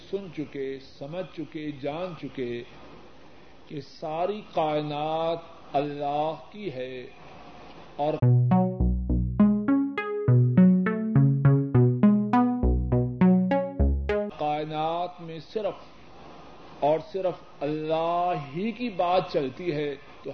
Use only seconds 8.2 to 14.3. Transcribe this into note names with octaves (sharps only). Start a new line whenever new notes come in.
B2
F#3
B1
B1
G#3
C#4
G#4
B2
F#3
A3
C#3
C#3
B2
G#3
B3
B1
B2
F#3
C#4
C#2
G#3